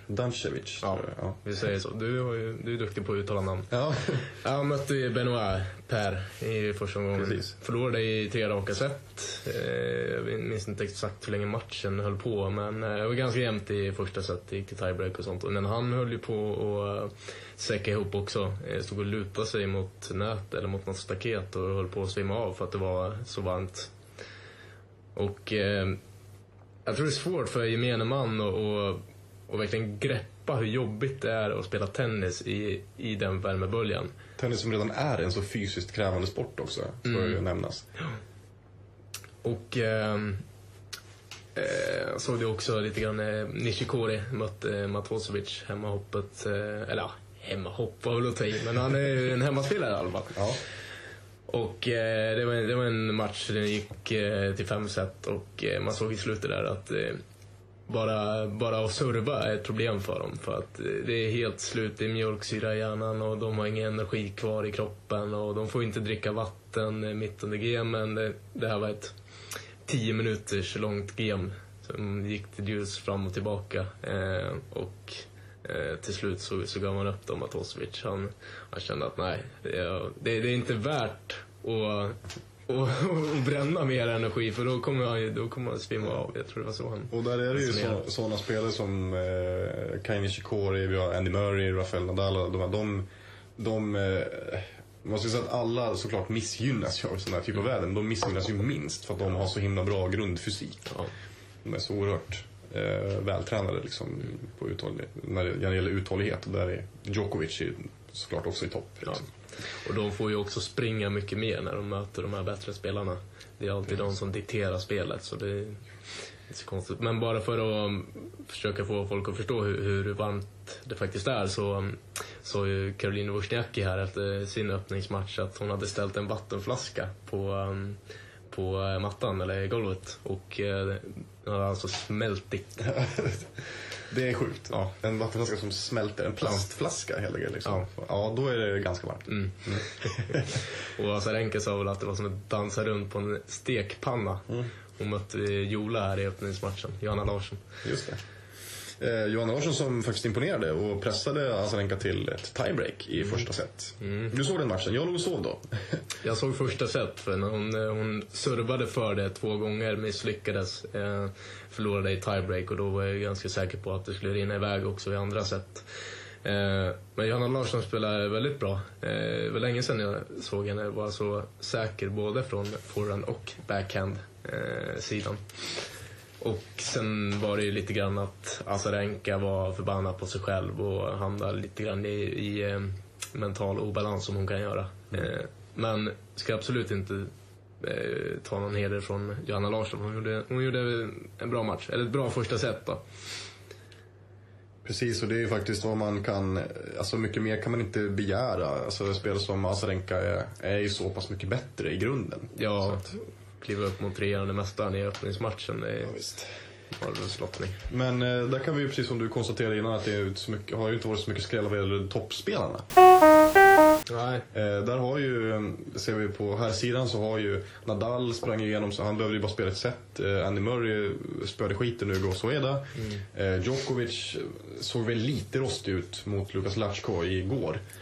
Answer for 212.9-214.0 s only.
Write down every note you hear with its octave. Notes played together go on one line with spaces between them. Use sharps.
F#4
D#4
G4
D#4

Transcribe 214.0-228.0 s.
Nej. Eh, där har ju, ser vi på här sidan så har ju Nadal sprang igenom så han behövde ju bara spela ett set. Eh, Andy Murray spöade skiten ur Gosueda. Eh, Djokovic såg väl lite rostig ut mot Lukas Lachko igår.